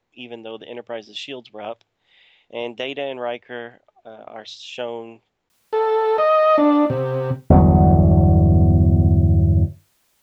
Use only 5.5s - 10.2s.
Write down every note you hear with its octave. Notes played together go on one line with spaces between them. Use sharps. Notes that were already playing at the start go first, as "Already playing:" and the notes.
A4
D#5
D4
C3
G1 E2 F#3